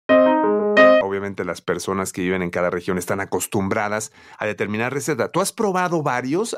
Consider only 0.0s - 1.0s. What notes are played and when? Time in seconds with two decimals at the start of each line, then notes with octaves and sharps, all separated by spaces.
0.09 C4 D#5
0.26 D#4
0.43 G#3
0.59 G#3
0.77 C4 D#5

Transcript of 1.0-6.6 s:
Obviamente las personas que viven en cada región están acostumbradas a determinar receta. ¿Tú has probado varios?